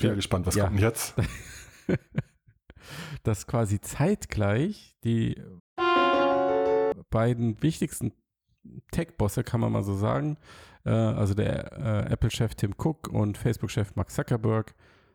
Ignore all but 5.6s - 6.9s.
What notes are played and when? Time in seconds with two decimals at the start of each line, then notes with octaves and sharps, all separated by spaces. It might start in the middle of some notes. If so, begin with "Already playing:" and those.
5.78 F4 F#4
5.96 C#4
6.13 C#4
6.31 F#4
6.48 A4
6.66 A4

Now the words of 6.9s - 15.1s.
beiden wichtigsten Tech-Bosse, kann man mal so sagen, äh, also der äh, Apple-Chef Tim Cook und Facebook-Chef Mark Zuckerberg,